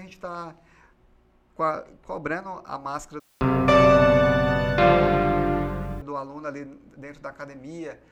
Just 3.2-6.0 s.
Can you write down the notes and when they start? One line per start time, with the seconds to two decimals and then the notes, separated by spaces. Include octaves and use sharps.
3.41 F#1 C3
3.68 B2 D5 F#5 A5
4.78 D3 F3 G3 F4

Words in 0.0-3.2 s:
a gente estar tá cobrando a máscara